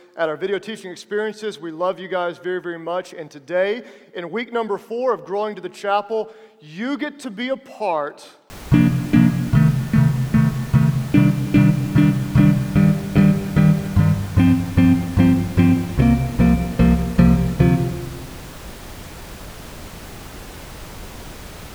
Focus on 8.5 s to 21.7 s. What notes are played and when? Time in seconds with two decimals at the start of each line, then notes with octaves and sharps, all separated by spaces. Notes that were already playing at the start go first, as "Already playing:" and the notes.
8.72 C3 F3 A#3 D4
9.13 C3 F3 A#3 D4
9.53 C3 D#3 A3
9.93 C3 D#3 A3
10.34 C3 D#3 A3
10.74 C3 D#3 A3
11.14 C3 D#3 G3 D4
11.54 C3 D#3 G3 D4
11.95 C3 D#3 G3 D4
12.35 C3 D#3 G3 D4
12.76 G2 D#3 G3
13.16 G2 D#3 G3
13.56 G2 D#3 G3
13.96 G2 D#3 G3
14.37 G2 F3 C4
14.77 G2 F3 C4
15.17 G2 F3 C4
15.57 G2 F3 C4
15.97 C2 C3 F3 A#3
16.39 C2 C3 F3 A#3
16.79 C2 C3 F3 A#3
17.18 C2 C3 F3 A#3
17.59 D2 C3 F3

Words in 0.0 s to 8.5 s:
at our video teaching experiences. We love you guys very, very much. And today, in week number four of Growing to the Chapel, you get to be a part